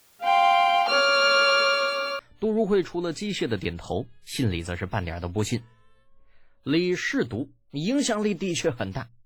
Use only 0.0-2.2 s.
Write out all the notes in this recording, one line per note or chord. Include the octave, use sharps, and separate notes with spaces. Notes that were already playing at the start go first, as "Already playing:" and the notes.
F5 G5 C6
C#5 D6 F6